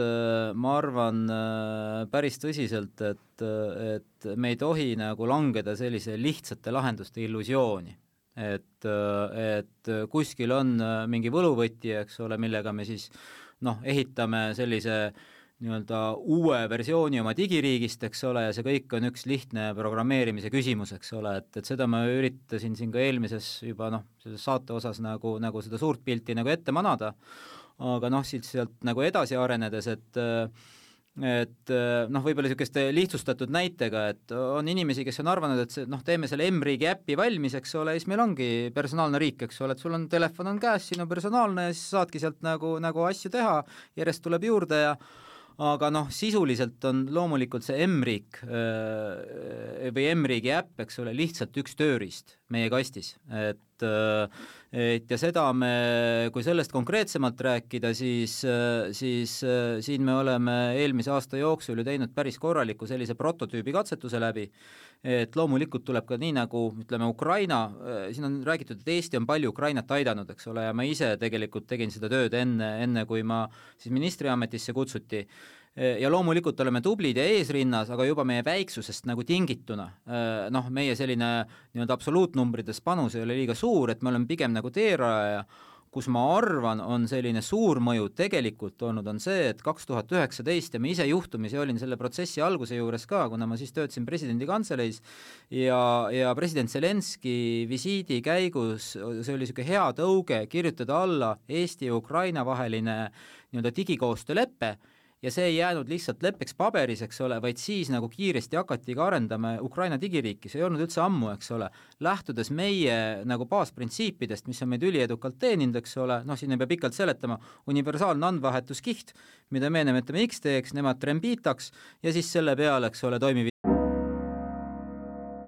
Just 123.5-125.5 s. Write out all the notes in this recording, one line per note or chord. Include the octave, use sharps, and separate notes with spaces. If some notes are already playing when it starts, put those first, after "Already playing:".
C#2 C#3 F#3 B3 D#4